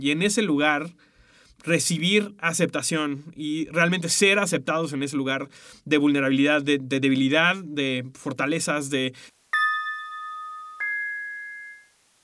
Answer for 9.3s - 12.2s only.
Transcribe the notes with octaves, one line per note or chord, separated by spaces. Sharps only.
D#6 A6
G#6 C7